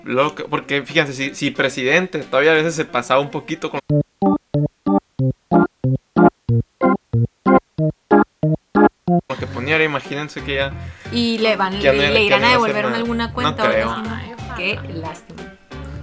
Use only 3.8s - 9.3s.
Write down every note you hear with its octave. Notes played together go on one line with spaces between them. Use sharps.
D3
G3 D4
D3
G3 D4
C3
F3 G#3 D4 F4
C3
F3 G#3 D4 F4
A#2
G3 C4 F4 C5
A#2
G3 C4 F4 C5
D#3
G#3 D4 F4 G#4
D#3
G#3 D4 F4 G#4
F3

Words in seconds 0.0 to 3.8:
Lo que porque fíjense, si, si presidente todavía a veces se pasaba un poquito con